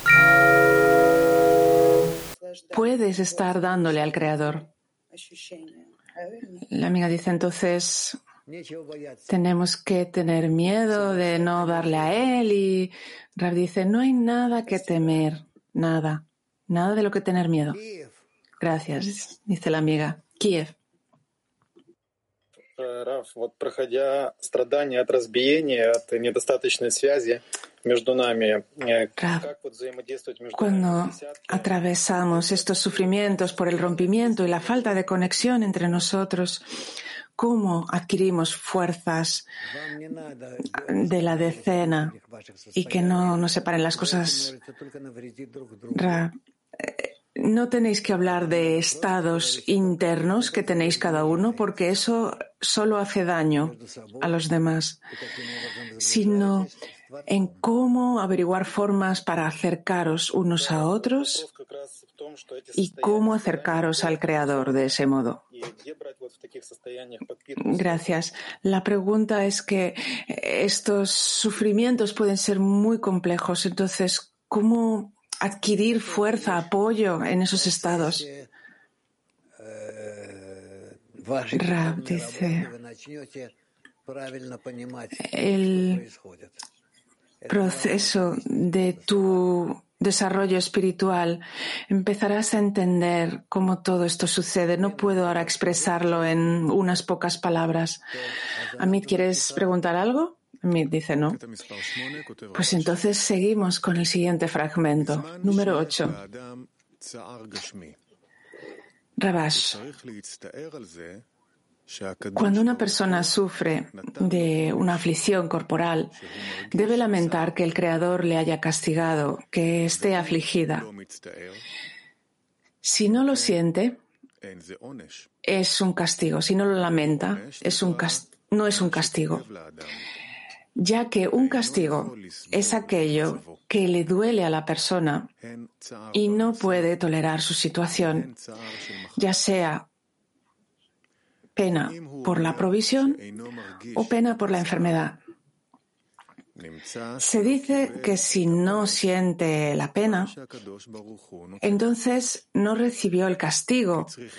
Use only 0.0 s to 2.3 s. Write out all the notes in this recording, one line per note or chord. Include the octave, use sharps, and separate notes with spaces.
C#3 E3 F6 A#6 D7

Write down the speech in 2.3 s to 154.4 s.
puedes estar dándole al Creador. La amiga dice entonces, tenemos que tener miedo de no darle a Él y Rab dice, no hay nada que temer, nada, nada de lo que tener miedo. Gracias, dice la amiga. Kiev. Cuando atravesamos estos sufrimientos por el rompimiento y la falta de conexión entre nosotros, ¿cómo adquirimos fuerzas de la decena y que no nos separen las cosas? Eh, no tenéis que hablar de estados internos que tenéis cada uno, porque eso solo hace daño a los demás, sino en cómo averiguar formas para acercaros unos a otros y cómo acercaros al Creador de ese modo. Gracias. La pregunta es que estos sufrimientos pueden ser muy complejos, entonces, ¿cómo adquirir fuerza, apoyo en esos estados. Rab dice, el proceso de tu desarrollo espiritual, empezarás a entender cómo todo esto sucede. No puedo ahora expresarlo en unas pocas palabras. Amit, ¿quieres preguntar algo? dice no. Pues entonces seguimos con el siguiente fragmento, número 8. Rabash. Cuando una persona sufre de una aflicción corporal, debe lamentar que el Creador le haya castigado, que esté afligida. Si no lo siente, es un castigo. Si no lo lamenta, es un no es un castigo ya que un castigo es aquello que le duele a la persona y no puede tolerar su situación, ya sea pena por la provisión o pena por la enfermedad. Se dice que si no siente la pena, entonces no recibió el castigo